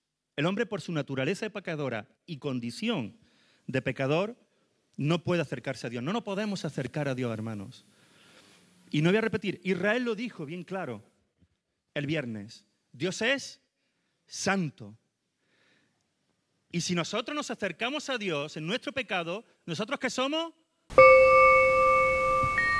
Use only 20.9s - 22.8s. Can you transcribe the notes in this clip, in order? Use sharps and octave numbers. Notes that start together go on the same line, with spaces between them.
C5 D6 C#7
A#6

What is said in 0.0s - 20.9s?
El hombre, por su naturaleza pecadora y condición de pecador, no puede acercarse a Dios. No nos podemos acercar a Dios, hermanos. Y no voy a repetir, Israel lo dijo bien claro el viernes. Dios es santo. Y si nosotros nos acercamos a Dios en nuestro pecado, nosotros que somos,